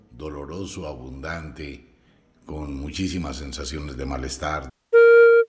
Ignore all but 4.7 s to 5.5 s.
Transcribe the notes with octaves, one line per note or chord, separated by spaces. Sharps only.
A#4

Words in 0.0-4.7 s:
doloroso, abundante, con muchísimas sensaciones de malestar,